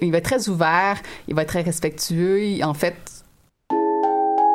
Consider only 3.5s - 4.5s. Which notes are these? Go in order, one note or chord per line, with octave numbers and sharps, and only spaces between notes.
C#4 E4 G#4 A5
G5
G#5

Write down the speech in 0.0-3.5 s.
Il va être très ouvert, il va être très respectueux. en fait,